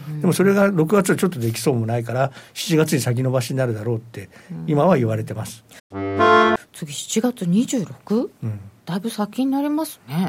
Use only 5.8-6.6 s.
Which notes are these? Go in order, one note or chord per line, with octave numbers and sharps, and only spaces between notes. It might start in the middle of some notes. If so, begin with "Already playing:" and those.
G2
A3 F4